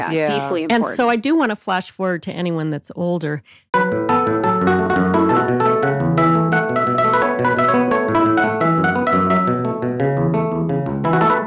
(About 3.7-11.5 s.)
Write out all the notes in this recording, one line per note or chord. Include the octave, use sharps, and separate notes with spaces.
F#3 B4
A2
B3 A4
A2
F#3 A4
F#2
F#4
A3
F#4
F#2
A3 E4
B2 A4
F#4
B2
A4
A3
C#3 F#5
E2
E3 E5
A3
A3 F#5
B2
E5
B2
E5
A3
B4
B3 C#5
B2
B4
B2 E5
C#5
B3
A3 C#5
A2
E4
A2
F#5
A3
E3 E5
F#2
F#5
B3
E5
F#2
F#3 E5
B2
A3
B2
C#3
E2
A3
E2
C#3
C#2
E3 E4
F#4
A3 A4
B4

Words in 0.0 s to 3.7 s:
Yeah, yeah. deeply important. And so I do want to flash forward to anyone that's older.